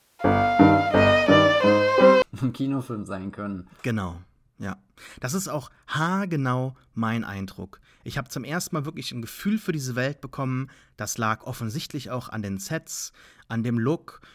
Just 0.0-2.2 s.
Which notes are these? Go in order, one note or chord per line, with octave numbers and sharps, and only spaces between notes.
G1 F5
G2 D#3
G1 D#5
G2 D#3 D5
G#2 C5
G3 C4 G4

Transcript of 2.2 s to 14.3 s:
einem Kinofilm sein können. Genau. Ja, das ist auch haargenau mein Eindruck. Ich habe zum ersten Mal wirklich ein Gefühl für diese Welt bekommen. Das lag offensichtlich auch an den Sets, an dem Look.